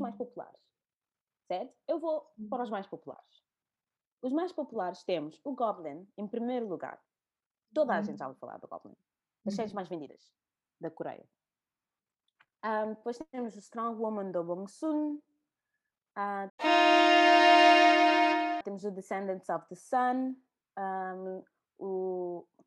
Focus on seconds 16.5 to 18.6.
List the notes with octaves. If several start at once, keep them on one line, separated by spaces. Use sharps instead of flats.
D#4 F4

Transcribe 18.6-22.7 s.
temos o Descendants of the Sun. Ahm, o,